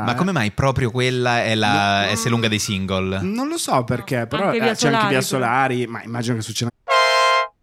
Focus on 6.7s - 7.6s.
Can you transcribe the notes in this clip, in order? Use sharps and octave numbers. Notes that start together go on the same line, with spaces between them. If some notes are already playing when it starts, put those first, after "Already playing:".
A#4 C5 E5 F5 G#5 C6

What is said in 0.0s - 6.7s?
Ma come mai proprio quella è la S lunga dei single? Non lo so perché, però Anche eh, c'è anche via. Solari, ma immagino che succeda